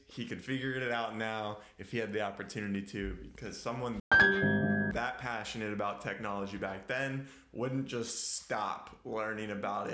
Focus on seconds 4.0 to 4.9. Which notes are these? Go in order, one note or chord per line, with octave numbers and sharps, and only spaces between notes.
G6
G3 G#6
G#1
G#1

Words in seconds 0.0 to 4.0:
he could figure it out now if he had the opportunity to, because someone